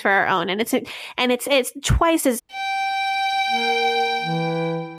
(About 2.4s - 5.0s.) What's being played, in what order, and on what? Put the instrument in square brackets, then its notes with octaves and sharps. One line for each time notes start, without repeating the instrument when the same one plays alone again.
[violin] G5
[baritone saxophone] A#3
E3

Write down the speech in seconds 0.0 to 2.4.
for our own. And it's, and it's, it's twice as